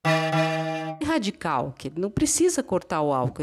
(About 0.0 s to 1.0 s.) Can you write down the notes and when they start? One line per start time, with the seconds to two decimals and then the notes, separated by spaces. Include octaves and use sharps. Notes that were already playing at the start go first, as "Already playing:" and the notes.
0.05 D#3
0.32 D#3